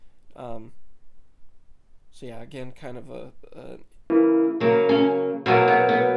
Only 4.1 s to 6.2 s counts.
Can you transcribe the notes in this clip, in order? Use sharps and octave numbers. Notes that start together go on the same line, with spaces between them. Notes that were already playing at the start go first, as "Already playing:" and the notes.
Already playing: C#3 E3 A#3
C#3 F#3 A#3
C#4
B2 F#3 A#3 B3
B3
B3